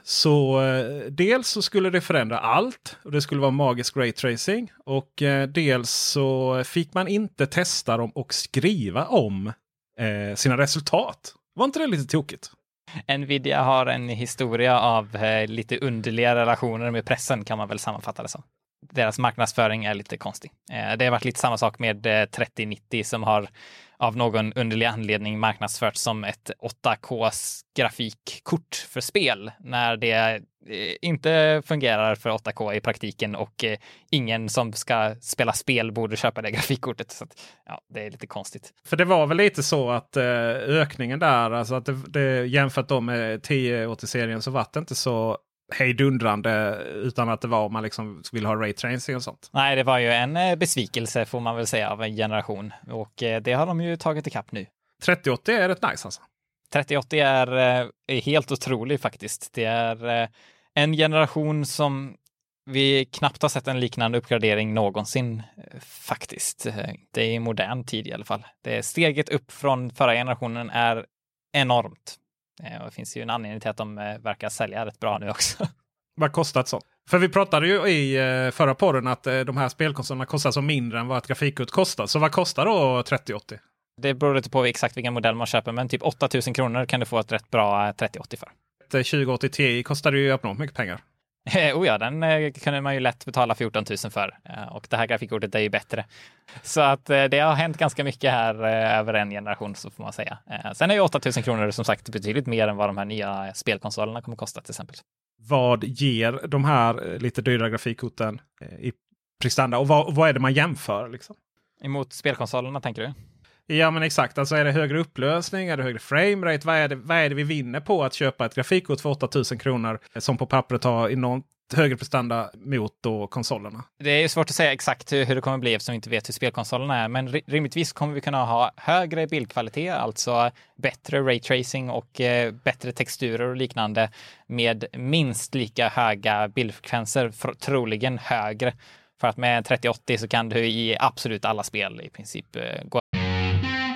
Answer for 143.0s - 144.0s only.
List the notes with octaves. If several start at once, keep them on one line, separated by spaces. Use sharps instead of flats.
F#2
C4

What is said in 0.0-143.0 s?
Så eh, dels så skulle det förändra allt och det skulle vara magisk ray tracing Och eh, dels så fick man inte testa dem och skriva om eh, sina resultat. Var inte det lite tokigt? Nvidia har en historia av eh, lite underliga relationer med pressen kan man väl sammanfatta det som deras marknadsföring är lite konstig. Eh, det har varit lite samma sak med eh, 3090 som har av någon underlig anledning marknadsförts som ett 8K grafikkort för spel när det eh, inte fungerar för 8K i praktiken och ingen som ska spela spel borde köpa det grafikkortet. Så att, ja, det är lite konstigt. För det var väl lite så att ökningen där, alltså att det, det jämfört då med 1080-serien så var det inte så hejdundrande utan att det var om man liksom vill ha raytracing och sånt. Nej, det var ju en eh, besvikelse får man väl säga av en generation och eh, det har de ju tagit ikapp nu. 3080 är rätt nice alltså. 3080 är, eh, är helt otrolig faktiskt. Det är en generation som vi knappt har sett en liknande uppgradering någonsin faktiskt. Det är i modern tid i alla fall. Det steget upp från förra generationen är enormt. Eh, och det finns ju en anledning till att de eh, verkar sälja rätt bra nu också. Vad kostar ett sånt? För vi pratade ju i eh, förra podden att de här spelkonsolerna kostar så mindre än vad ett grafikkort kostar. Så vad kostar då 3080? Det beror lite på exakt vilken modell man köper, men typ 8000 kronor kan du få ett rätt bra 3080 för. Ett 2080 Ti kostar ju abnormt mycket pengar. Oh ja, den eh, kunde man ju lätt betala 14 000 för. Eh, och det här grafikkortet är ju bättre. Så att eh, det har hänt ganska mycket här över en generation, så får man säga. Sen är ju 8 000 kronor som sagt betydligt mer än vad de här nya spelkonsolerna kommer kosta till exempel. Vad ger de här lite dyrare grafikkorten i prestanda? Och vad, vad är det man jämför? Liksom? Emot spelkonsolerna tänker du? Ja men exakt, alltså är det högre upplösning, är det högre framerate? Vad är det, vad är det vi vinner på att köpa ett grafikkort för 8000 kronor eh, som på pappret har enormt högre prestanda mot då konsolerna? Det är svårt att säga exakt hur, hur det kommer bli eftersom vi inte vet hur spelkonsolerna är. Men rimligtvis kommer vi kunna ha högre bildkvalitet, alltså bättre raytracing och eh, bättre texturer och liknande med minst lika höga bildfrekvenser, troligen högre. För att med 3080 så kan du i absolut alla spel i princip eh, gå